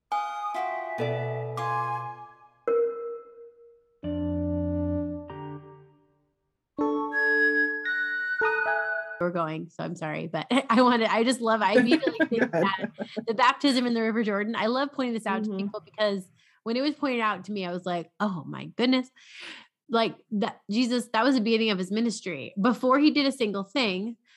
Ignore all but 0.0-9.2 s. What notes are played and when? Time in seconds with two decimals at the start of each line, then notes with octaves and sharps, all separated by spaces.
0.12 F5 G#5 D#6
0.54 F4 F#4 E5 G5
0.98 B2 A4 D5
1.57 F4 G#5 C6 D6
2.68 A#4
4.04 F2 D4 D5
5.30 D3 G4 A#5
6.79 D4 A4 C#6
7.13 G#6
7.85 F#6 A#6
8.41 A4 A#5 D#6
8.66 E5 G#5